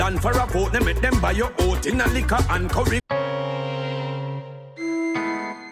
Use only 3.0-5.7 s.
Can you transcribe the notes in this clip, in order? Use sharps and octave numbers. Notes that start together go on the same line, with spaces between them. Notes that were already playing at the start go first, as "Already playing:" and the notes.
C#3 C4 C#4 A#4 C#5
E4 C7
G#3 A3 B3